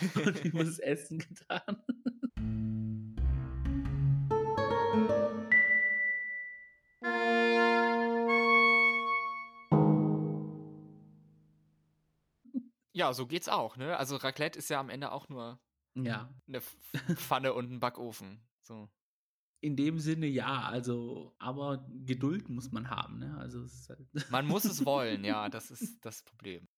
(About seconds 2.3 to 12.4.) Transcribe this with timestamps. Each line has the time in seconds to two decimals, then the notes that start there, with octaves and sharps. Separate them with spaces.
2.37 A2
3.17 C2
3.65 C#4
3.85 C#3
4.31 A4
4.57 C#5
4.70 A#4
4.93 A3
5.09 D5
5.52 B6
7.04 A#3 F4
8.29 C#6
9.72 D#3 G#3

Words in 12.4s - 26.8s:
Ja, so geht's auch, ne? Also Raclette ist ja am Ende auch nur ja. eine Pfanne und ein Backofen. So. In dem Sinne ja, also, aber Geduld muss man haben, ne? Also halt man muss es wollen, ja, das ist das Problem.